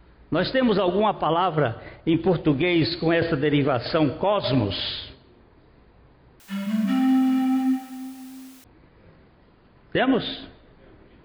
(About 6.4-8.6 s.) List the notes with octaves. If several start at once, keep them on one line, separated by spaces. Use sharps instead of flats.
G3
A3
C4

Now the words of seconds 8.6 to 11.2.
Temos?